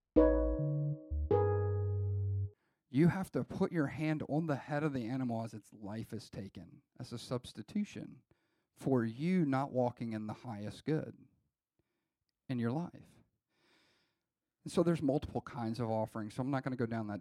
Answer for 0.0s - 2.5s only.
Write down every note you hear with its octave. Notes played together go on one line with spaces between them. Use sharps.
A1 D#4 B4 C#5
D3
D2
G2 G#4 A#4 B4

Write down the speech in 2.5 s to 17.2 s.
You have to put your hand on the head of the animal as its life is taken as a substitution for you not walking in the highest good in your life. And so there's multiple kinds of offerings, so I'm not going to go down that